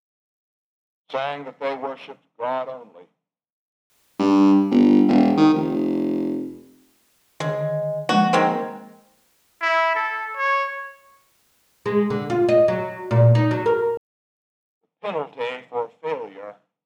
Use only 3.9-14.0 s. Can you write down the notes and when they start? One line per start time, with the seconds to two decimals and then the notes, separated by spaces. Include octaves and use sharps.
4.19 G2
4.71 G1
5.08 E1
5.37 D#3
5.54 F1
7.40 D3 D#3 G#3
8.09 F3 G#3 A#3 F#4
8.33 D#3 G#3 C4 F6 A#6
9.62 E4
9.95 A4
10.37 C#5
11.86 G#3
12.10 D3
12.30 F4
12.49 D#5
12.68 F#3
13.11 A#2
13.35 D#4
13.51 F#3
13.66 A#4